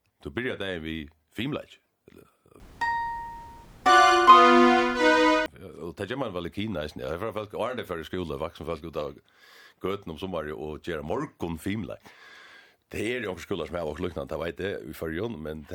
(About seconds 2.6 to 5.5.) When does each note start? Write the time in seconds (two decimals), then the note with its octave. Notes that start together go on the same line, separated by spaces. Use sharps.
2.81 A#5
3.86 F4 F#4 D5 D6 F#6
4.27 B3 F4 C6 D#6
4.94 D#4 B4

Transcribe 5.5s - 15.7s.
og det gjemmer vel i Kina, jeg har fra folk årene det i skole, vaksen folk ut av gøten om sommer og gjør morgon filmleik. Det ju också skolar som jag har luknande, det vet det i förrjon, men det